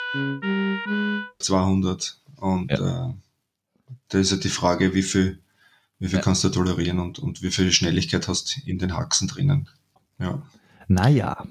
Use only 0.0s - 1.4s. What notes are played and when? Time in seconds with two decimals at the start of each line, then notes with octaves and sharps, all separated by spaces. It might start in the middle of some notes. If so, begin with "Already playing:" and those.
Already playing: B4
0.14 C#3
0.42 G3 A#4
0.86 G#3 B4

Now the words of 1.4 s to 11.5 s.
200 und ja. äh, da ist ja die Frage, wie viel, wie viel ja. kannst du tolerieren und, und wie viel Schnelligkeit hast in den Haxen drinnen, ja. Naja.